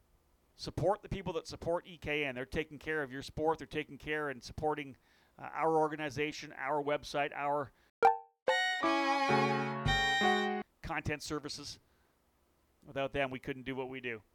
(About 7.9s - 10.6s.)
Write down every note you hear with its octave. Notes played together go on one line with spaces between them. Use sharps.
A#4 G5 A5
C5 F#5 A5 A#6
C#4 E4 G#5 D6
C#3 A3 F#4
G1 G5 A#6
G#3 F#4 F#5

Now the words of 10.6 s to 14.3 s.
content services. Without them, we couldn't do what we do.